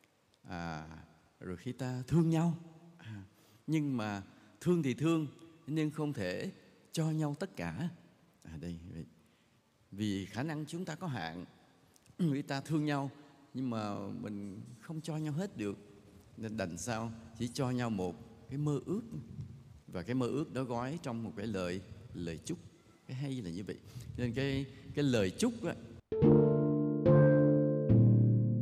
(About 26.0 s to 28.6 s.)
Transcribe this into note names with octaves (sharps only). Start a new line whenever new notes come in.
A4
D3 A3 D4 F4 A#4
D3 A3 D4 F4 C5
A#2 G3 C4 E4